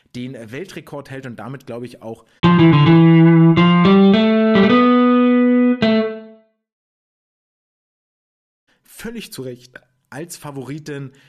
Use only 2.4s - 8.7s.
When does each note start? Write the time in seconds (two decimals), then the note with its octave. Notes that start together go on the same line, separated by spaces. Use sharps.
2.44 F3
2.59 E3
2.73 D3
2.86 E3
3.57 F3
3.85 G3
4.14 A3
4.55 G3
4.63 A3
4.70 B3
5.82 A3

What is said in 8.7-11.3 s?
völlig zu Recht als Favoritin